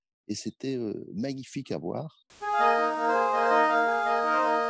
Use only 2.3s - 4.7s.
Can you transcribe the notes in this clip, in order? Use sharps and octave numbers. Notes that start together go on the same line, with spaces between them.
G#4
F5
A#3 D#5
D#4
A#3
C5
G#4
A#3 D#5
C5
D#4 D#5
A#3 F5
G#4
A#3 D#5
D#4 A#4
C5
A#3 D#5